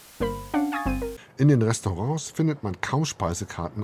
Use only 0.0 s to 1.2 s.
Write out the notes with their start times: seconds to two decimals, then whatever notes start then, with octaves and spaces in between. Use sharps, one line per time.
0.20 G1 A#3 A#4 C5 B5
0.54 C#4 D4 F5 F#5
0.72 F5 G#5 C#6 D#6 G#6 A6
0.86 G1 C4 D#7
1.02 A#4